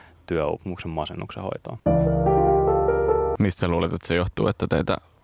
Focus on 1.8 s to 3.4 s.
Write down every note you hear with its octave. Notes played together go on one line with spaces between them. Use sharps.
C#2 C#3 E3 D5
A#4
G4
F4
G4
A4
A#4
A4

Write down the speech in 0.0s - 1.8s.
työuupumuksen masennuksen hoitoon.